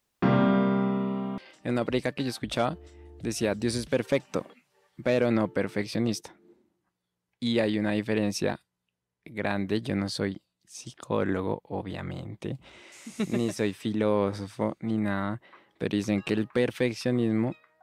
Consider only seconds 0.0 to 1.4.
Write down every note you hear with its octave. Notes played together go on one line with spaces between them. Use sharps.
C3 G3 A#3